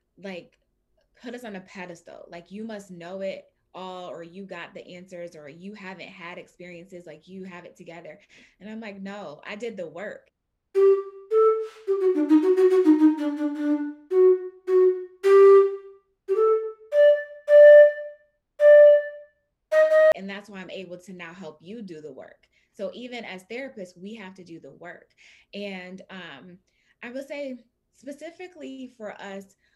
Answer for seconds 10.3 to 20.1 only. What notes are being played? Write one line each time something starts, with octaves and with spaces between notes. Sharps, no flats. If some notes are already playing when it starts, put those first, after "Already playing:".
G4
A4
G4
F#4
D4
D#4
F#4
F#4
F#4
D#4
D#4
D4
D4
D4
F#4
F#4
G4
G4
A4
D5
D5
D5
D#5
D#5